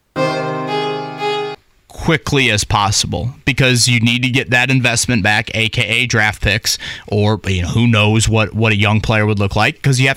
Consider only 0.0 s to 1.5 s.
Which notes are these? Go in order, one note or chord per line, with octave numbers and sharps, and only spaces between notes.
C3 D#3 C5
G#4
G#4